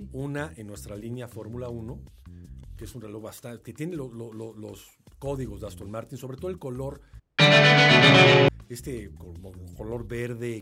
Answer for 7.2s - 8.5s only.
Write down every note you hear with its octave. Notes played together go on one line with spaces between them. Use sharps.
D3 G3
A3
B3
B3
B2 A3
C#3 G3
C#3 F#3
B2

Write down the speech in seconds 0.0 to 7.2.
Una en nuestra línea Fórmula 1, que es un reloj bastante, que tiene lo- lo- lo- los códigos de Aston Martin, sobre todo el color,